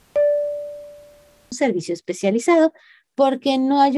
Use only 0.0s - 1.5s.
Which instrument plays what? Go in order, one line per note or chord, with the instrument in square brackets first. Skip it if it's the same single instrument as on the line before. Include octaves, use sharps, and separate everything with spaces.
[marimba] D5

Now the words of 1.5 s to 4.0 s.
servicio especializado? porque no hay